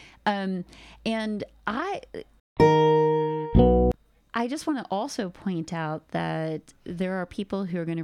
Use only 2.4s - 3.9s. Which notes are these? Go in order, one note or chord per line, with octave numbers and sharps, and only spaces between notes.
D#3 A#4
B1 B2 B3